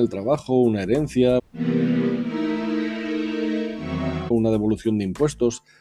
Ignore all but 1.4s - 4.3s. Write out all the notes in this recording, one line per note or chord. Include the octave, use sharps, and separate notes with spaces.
C3 E3 G3 A#3 B3
A3 D#4 E4 A#4 E5
E2 D#3 F#3 C4 E5 C#6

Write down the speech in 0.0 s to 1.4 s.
el trabajo, una herencia,